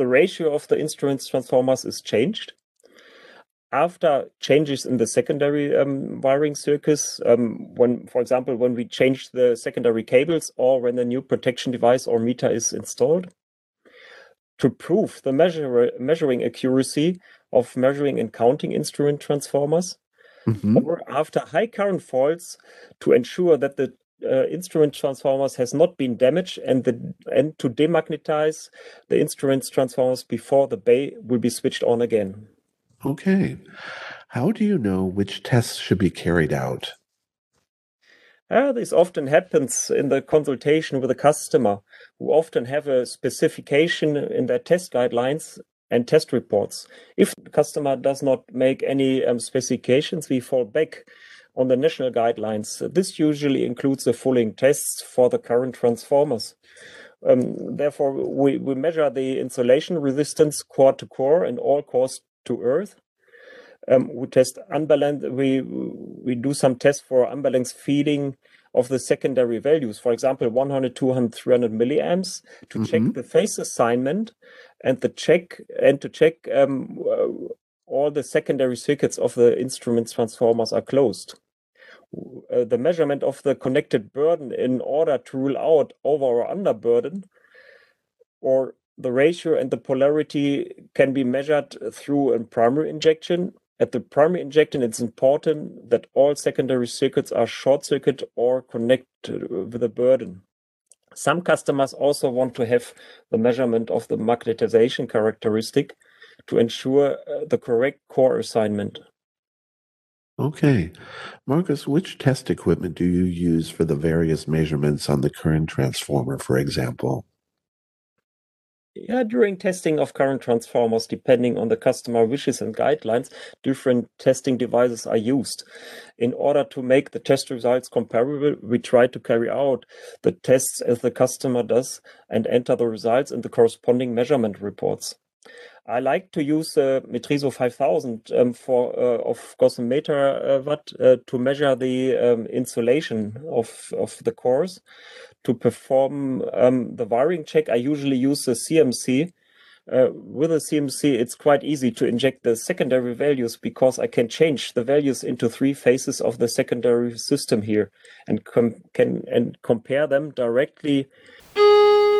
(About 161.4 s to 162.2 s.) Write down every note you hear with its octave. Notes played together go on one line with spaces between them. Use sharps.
G#4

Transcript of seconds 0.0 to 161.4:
the ratio of the instruments transformers is changed, after changes in the secondary um, wiring circuits, um, when, for example, when we change the secondary cables or when a new protection device or meter is installed, to prove the measure, measuring accuracy of measuring and counting instrument transformers, mm-hmm. or after high current faults to ensure that the uh, instrument transformers has not been damaged and the and to demagnetize the instrument transformers before the bay will be switched on again. Okay. How do you know which tests should be carried out? Uh, this often happens in the consultation with the customer, who often have a specification in their test guidelines and test reports. If the customer does not make any um, specifications, we fall back on the national guidelines. This usually includes the fulling tests for the current transformers. Um, therefore, we, we measure the insulation resistance core to core and all cores to Earth. Um, we test unbalanced. We we do some tests for unbalanced feeding of the secondary values. For example, 100, 200, 300 milliamps to mm-hmm. check the phase assignment and the check and to check um, uh, all the secondary circuits of the instruments transformers are closed. Uh, the measurement of the connected burden in order to rule out over or under burden or the ratio and the polarity can be measured through a primary injection. At the primary injection, it's important that all secondary circuits are short circuit or connect with a burden. Some customers also want to have the measurement of the magnetization characteristic to ensure uh, the correct core assignment. Okay. Marcus, which test equipment do you use for the various measurements on the current transformer, for example? Yeah, during testing of current transformers, depending on the customer wishes and guidelines, different testing devices are used. In order to make the test results comparable, we try to carry out the tests as the customer does and enter the results in the corresponding measurement reports. I like to use uh, Metriso 5000 um, for uh, of Gossen meter uh, watt uh, to measure the um, insulation of of the cores. To perform um, the wiring check, I usually use the CMC. Uh, with a CMC, it's quite easy to inject the secondary values because I can change the values into three phases of the secondary system here, and com- can and compare them directly